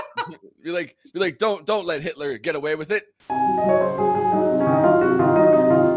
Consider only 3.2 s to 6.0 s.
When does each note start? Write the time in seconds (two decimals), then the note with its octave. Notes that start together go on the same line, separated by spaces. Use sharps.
3.30 C3 G#5
3.46 F#3
3.58 D#5
3.64 F#3 C#5
3.81 C#3 C5
3.98 F#3 G#4
4.15 F#3 G#4
4.32 F#3 D#4
4.49 C3
4.60 C#4
4.67 D#3
4.73 D#4
4.84 F#3 F4
5.01 C3 F#4
5.19 D#3 F4
5.36 F#3 D#4
5.53 C3 D#4
5.70 D#3 F4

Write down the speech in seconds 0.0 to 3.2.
Be like, be like, don't don't let Hitler get away with it.